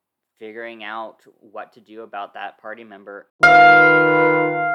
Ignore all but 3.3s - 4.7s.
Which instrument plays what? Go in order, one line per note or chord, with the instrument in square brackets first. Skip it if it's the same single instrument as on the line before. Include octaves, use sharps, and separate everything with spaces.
[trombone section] D#3 F4 B4 [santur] F5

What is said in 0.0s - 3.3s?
figuring out what to do about that party member.